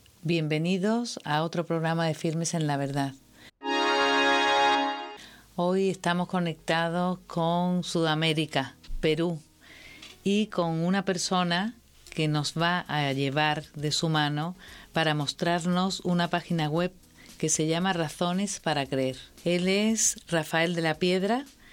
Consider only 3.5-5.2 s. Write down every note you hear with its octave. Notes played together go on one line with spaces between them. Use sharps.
C#4 D#4 F4 G#4 G#5 A#5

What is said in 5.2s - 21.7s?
Hoy estamos conectados con Sudamérica, Perú, y con una persona que nos va a llevar de su mano para mostrarnos una página web que se llama Razones para Creer. Él es Rafael de la Piedra,